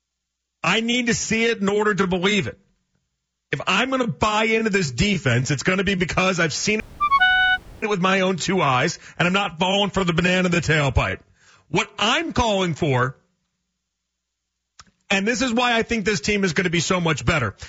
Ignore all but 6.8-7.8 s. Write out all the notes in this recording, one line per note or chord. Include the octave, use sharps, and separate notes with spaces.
D6
C#6
F#5